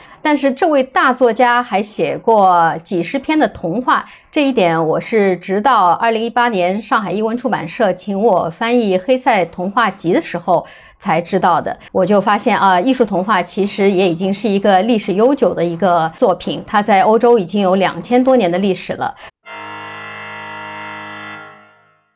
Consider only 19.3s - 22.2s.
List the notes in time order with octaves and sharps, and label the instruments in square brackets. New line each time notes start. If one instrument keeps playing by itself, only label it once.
[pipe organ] G#2 D#3 E5 F5 C6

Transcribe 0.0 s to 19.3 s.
但是这位大作家还写过几十篇的童话，这一点我是直到二零一八年上海译文出版社请我翻译《黑塞童话集》的时候。才知道的，我就发现啊，艺术童话其实也已经是一个历史悠久的一个作品，它在欧洲已经有两千多年的历史了。